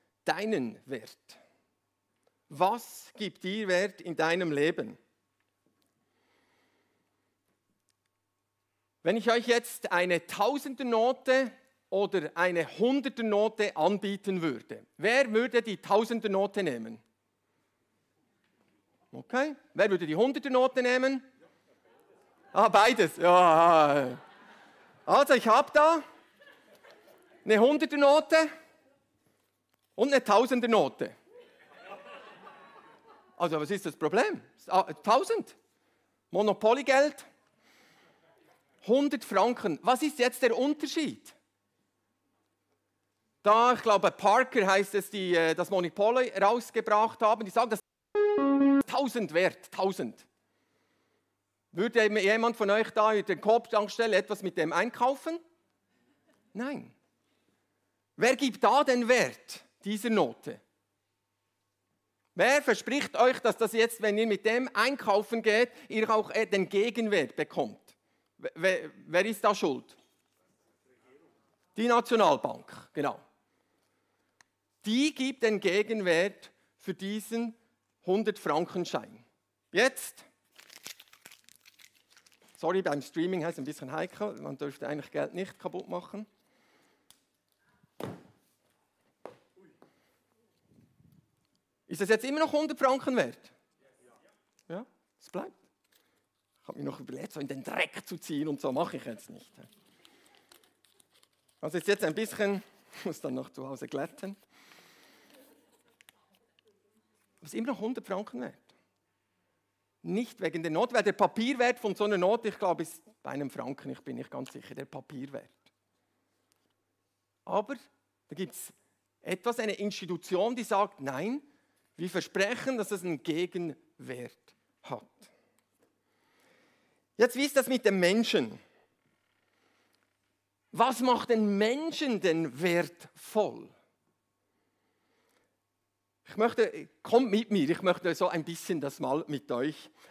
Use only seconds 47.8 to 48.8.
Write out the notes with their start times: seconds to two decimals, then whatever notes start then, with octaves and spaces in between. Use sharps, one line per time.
48.15 G#4
48.38 C#4
48.60 C#4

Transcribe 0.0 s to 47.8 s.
deinen Wert? Was gibt dir Wert in deinem Leben? Wenn ich euch jetzt eine Tausendernote oder eine Hunderternote anbieten würde, wer würde die Tausendernote nehmen? Okay. Wer würde die Hunderternote nehmen? Ah, beides. Ja. Also ich habe da eine Hunderternote und eine Tausendernote. Also was ist das Problem? Tausend. Monopolygeld. 100 Franken. Was ist jetzt der Unterschied? Da, ich glaube, Parker heißt es, die äh, das Monopoly rausgebracht haben, die sagen, das